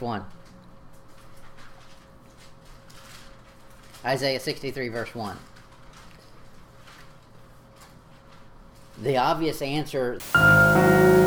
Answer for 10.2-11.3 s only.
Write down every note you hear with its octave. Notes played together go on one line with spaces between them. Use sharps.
G#1 F6
F#3